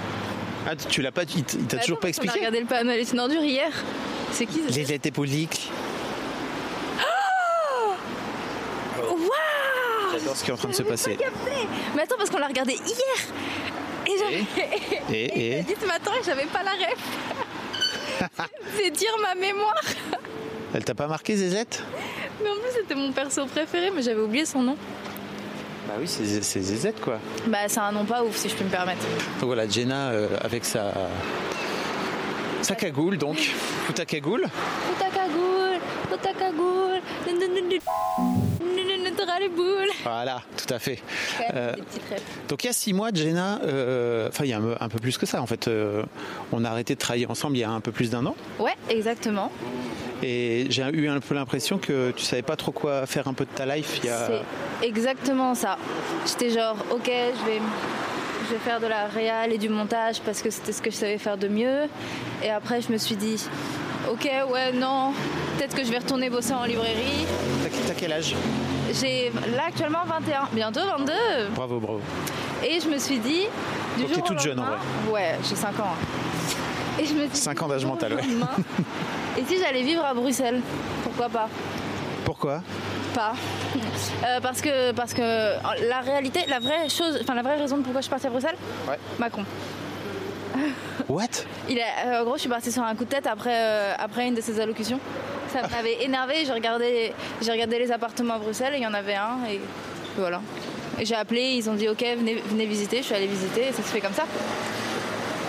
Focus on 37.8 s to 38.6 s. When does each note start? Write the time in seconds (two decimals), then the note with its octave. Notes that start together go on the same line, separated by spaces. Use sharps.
37.87 E5 F#5 G#5 B5 C6
38.18 F#3 B3
38.34 G2 A#2 C#3 E3 F#3 G3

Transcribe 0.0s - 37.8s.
Ah, tu l'as pas, il t- il t'a Bah toujours non, pas a expliqué regardé le Père Noël est une ordure hier. C'est qui Zezette Les lettres. Waouh J'adore ce qui est en train de se passer. Mais attends, parce qu'on l'a regardé hier Et j'avais. Et, Et et j'ai dit ce matin et j'avais pas la ref. C'est dire ma mémoire. Elle t'a pas marqué Zézette? Mais en plus, c'était mon perso préféré, mais j'avais oublié son nom. Bah oui, c'est c'est Zézette quoi. Bah, c'est un nom pas ouf, si je peux me permettre. Donc voilà, Jenna euh, avec sa sa cagoule donc. Ou ta cagoule. Cagoule,